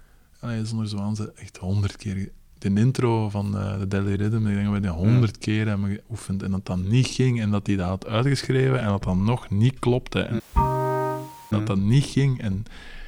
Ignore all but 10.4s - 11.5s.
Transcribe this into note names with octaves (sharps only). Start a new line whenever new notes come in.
C3 D#4 G4 A#5 D6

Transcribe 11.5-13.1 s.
dat dat niet ging. En